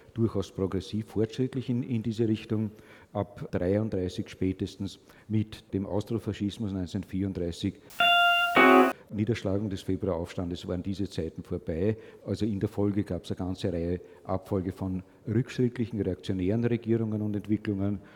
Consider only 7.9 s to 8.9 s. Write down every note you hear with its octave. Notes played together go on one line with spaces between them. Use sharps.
F5
C4 E4 F#4 G#4 C#5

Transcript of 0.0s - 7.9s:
durchaus progressiv fortschrittlich in, in diese Richtung. Ab 33 spätestens mit dem Austrofaschismus 1934,